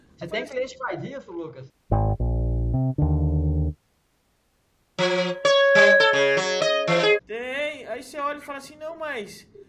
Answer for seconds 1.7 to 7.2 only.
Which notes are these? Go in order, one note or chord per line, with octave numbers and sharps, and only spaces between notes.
G#1
A#1
C3
D#2 D3
F3
C#5
G3
A4
C#3
F#3
D#5
E3
G#4